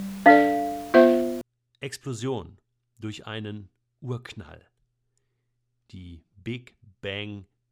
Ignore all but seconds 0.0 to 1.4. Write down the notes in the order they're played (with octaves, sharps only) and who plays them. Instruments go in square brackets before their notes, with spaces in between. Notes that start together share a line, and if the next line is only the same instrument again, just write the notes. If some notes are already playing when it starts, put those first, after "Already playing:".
Already playing: [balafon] G3
[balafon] D4 A4 D5 [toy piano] F5
[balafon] B3 F4 C5 E5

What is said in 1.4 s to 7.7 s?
Explosion, durch einen Urknall. Die Big Bang